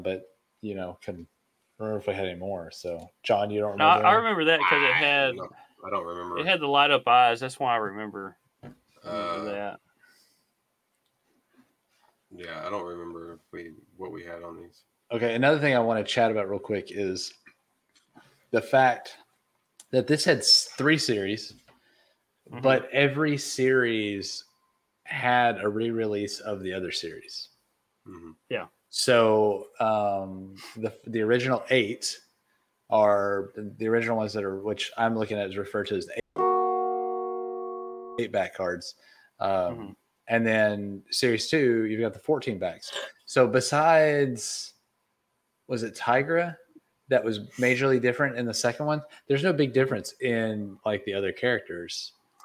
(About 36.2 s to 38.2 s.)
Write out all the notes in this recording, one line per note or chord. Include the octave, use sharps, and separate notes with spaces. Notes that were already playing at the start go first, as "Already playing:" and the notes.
A#3 F#4 F5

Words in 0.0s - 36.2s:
but you know, couldn't remember if we had any more. So John, you don't remember? No, I, I remember that because it had I don't remember. It had the light up eyes. That's why I remember, uh, that. Yeah, I don't remember we what we had on these. Okay, another thing I want to chat about real quick is the fact that this had three series, mm-hmm. but every series had a re-release of the other series. Mm-hmm. Yeah. So um, the the original eight are the original ones that are which I'm looking at is referred to as the